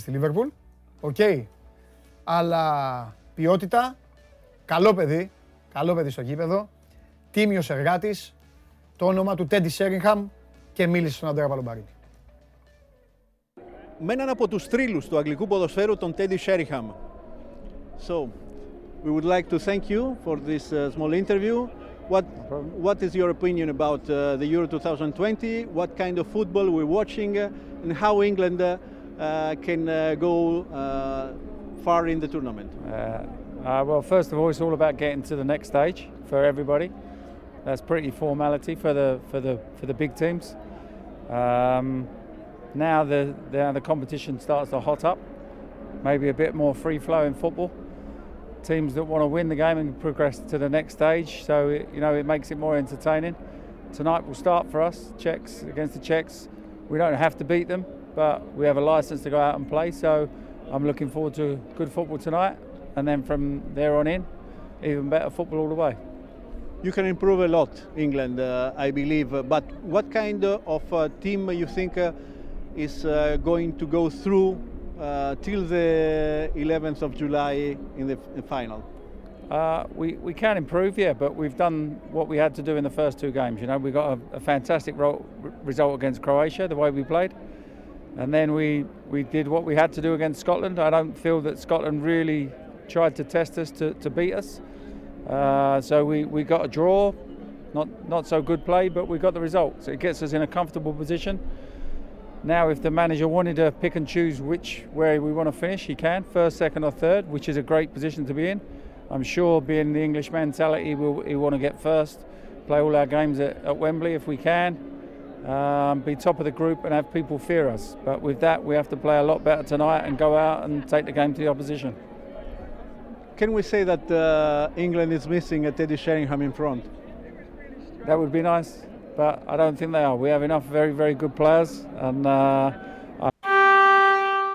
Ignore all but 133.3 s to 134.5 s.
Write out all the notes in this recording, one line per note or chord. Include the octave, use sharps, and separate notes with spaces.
G4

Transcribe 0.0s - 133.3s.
στη Λίβερπουλ, οκ, αλλά ποιότητα, καλό παιδί, καλό παιδί στο γήπεδο, τίμιος εργάτης, το όνομα του Τέντι Σέρινγχαμ και μίλησε στον Ανδρέα Παλομπαρίνη. με έναν από τους θρύλους του αγγλικού ποδοσφαίρου, τον Teddy Sheringham. So, we would like to thank you for this uh, small interview. What, what is your opinion about uh, the Euro 2020? What kind of football we're watching uh, and how England uh, uh, can uh, go uh, far in the tournament? Uh, uh, well, first of all, it's all about getting to the next stage for everybody. That's pretty formality for the for the for the big teams. Um, now the now the competition starts to hot up. Maybe a bit more free flow in football. Teams that want to win the game and progress to the next stage. So it, you know it makes it more entertaining. Tonight will start for us. Czechs against the Czechs. We don't have to beat them, but we have a license to go out and play. So I'm looking forward to good football tonight, and then from there on in, even better football all the way. You can improve a lot, England, uh, I believe. uh, But what kind uh, of uh, team you think uh, is uh, going to go through uh, till the 11th of July in the f- final? Uh, we, we can improve, yeah, but we've done what we had to do in the first two games. You know, we got a, a fantastic result against Croatia, the way we played, and then we we did what we had to do against Scotland. I don't feel that Scotland really tried to test us to, to beat us. Uh, so we, we got a draw, not not so good play, but we got the result. So it gets us in a comfortable position. Now, if the manager wanted to pick and choose which where we want to finish, he can first, second, or third, which is a great position to be in. I'm sure, being the English mentality, we'll, we want to get first, play all our games at, at Wembley if we can, um, be top of the group, and have people fear us. But with that, we have to play a lot better tonight and go out and take the game to the opposition. Can we say that uh, England is missing a Teddy Sheringham in front? That would be nice, but I don't think they are. We have enough very, very good players, and uh, I